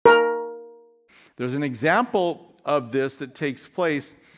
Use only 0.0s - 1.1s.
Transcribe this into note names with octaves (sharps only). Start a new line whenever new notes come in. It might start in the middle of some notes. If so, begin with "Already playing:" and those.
A#4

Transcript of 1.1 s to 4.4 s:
There's an example of this that takes place